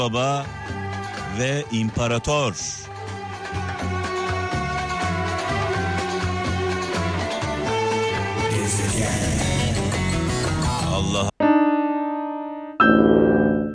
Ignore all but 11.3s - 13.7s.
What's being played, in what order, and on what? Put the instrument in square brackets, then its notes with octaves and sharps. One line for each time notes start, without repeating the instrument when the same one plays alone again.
[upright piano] D4 D#4
[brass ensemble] A1 D2 [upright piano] E6 G6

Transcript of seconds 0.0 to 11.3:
Baba ve İmparator. Allah